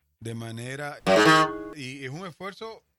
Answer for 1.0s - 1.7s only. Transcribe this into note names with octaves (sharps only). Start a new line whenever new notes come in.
F#2
G#2
D#3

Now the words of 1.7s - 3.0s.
y es un esfuerzo,